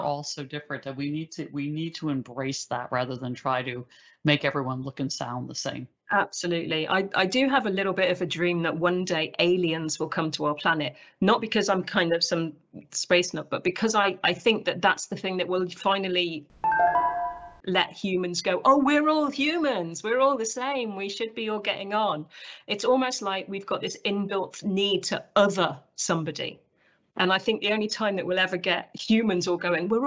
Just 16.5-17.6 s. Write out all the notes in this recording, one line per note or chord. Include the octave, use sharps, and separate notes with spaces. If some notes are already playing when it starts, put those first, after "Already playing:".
A5
G6
F5
G#6
B5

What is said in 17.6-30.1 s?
let humans go, oh, we're all humans. We're all the same. We should be all getting on. It's almost like we've got this inbuilt need to other somebody. And I think the only time that we'll ever get humans all going, we're